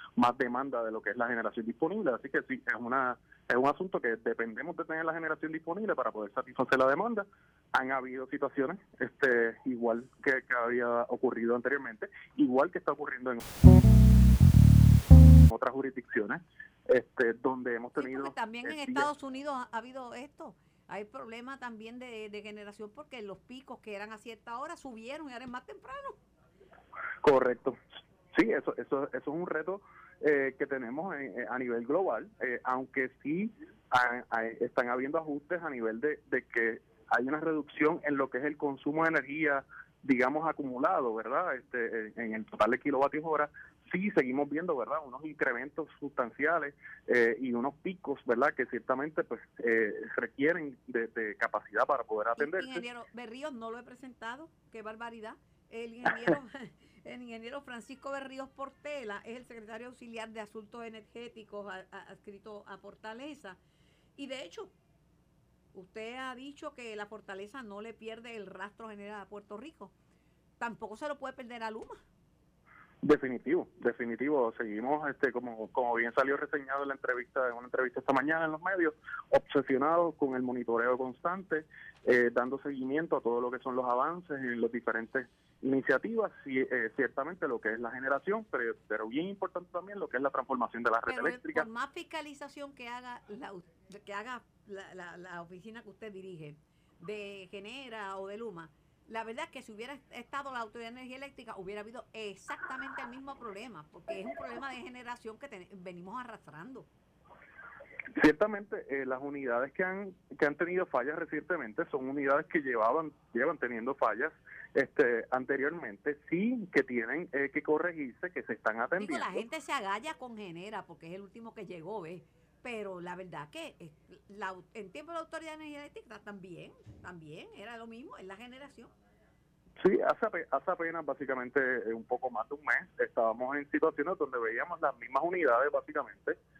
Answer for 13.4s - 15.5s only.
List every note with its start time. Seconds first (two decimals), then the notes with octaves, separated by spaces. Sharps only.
13.64 E2 B2 F#3
13.83 B1 A3
14.41 F1
14.54 D1
15.11 D#2 C4